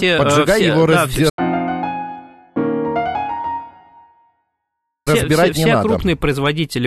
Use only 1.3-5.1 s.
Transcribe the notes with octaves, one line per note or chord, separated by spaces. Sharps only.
F3 C4 D#4 F#5
F5
F#5
G#5
D#3 A#3 C#4
A#5
F5
F#5
G#5
A#5
A#5